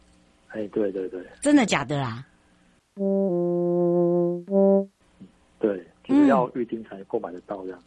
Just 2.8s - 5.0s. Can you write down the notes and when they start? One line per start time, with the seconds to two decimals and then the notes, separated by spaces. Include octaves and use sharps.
2.99 G3
3.29 F3
4.50 G3